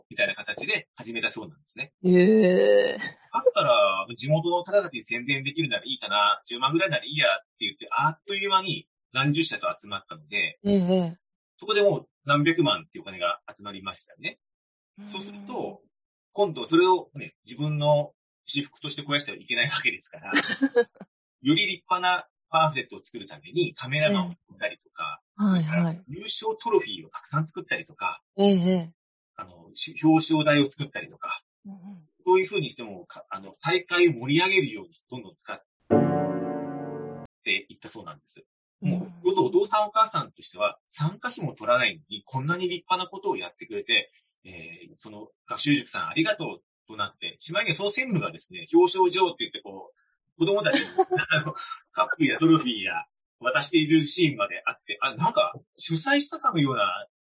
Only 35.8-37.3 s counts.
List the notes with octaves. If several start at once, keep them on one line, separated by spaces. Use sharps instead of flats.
D3 F3 A#3 C#4 F#4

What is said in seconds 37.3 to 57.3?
ていったそうなんです。もう、よとお父さんお母さんとしては、参加費も取らないのに、こんなに立派なことをやってくれて、えー、その学習塾さんありがとうとなって、しまいにはその専務がですね、表彰状って言ってこう、子供たちにカップやトロフィーや渡しているシーンまであって、あ、なんか主催したかのような